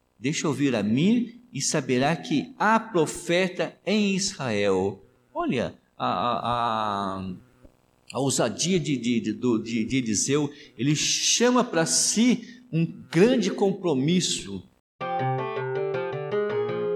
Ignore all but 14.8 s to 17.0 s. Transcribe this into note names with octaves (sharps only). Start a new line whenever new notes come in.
F3 G4
C3
A3
C3
D3
F3
D3
G#3
A#2 G#4
F3